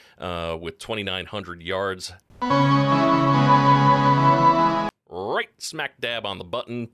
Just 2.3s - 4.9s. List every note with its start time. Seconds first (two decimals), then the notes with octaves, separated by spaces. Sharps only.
2.42 B3
2.50 C#3 C#4
2.71 G#3
2.92 E3 C#4
3.13 C#3
3.34 G#3 B3
3.54 C#3
3.76 G#3
3.96 C#3
4.17 E3
4.38 E3
4.59 G#3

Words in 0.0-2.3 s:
uh, with 2,900 yards,